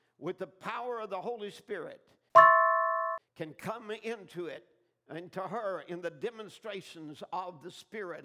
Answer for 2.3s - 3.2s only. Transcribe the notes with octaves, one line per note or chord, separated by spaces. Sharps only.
E5 C6 C#6 E6 A6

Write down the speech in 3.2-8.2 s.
can come into it and to her in the demonstrations of the Spirit.